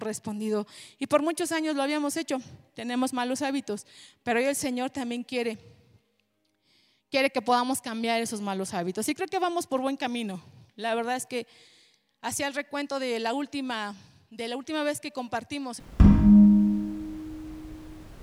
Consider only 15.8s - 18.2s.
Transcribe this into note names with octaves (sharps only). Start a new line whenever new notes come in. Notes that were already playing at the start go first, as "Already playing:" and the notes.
G#3 D#4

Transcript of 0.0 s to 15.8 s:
respondido. Y por muchos años lo habíamos hecho. Tenemos malos hábitos, pero hoy el Señor también quiere, quiere que podamos cambiar esos malos hábitos. Y creo que vamos por buen camino. La verdad es que hacía el recuento de la última, de la última vez que compartimos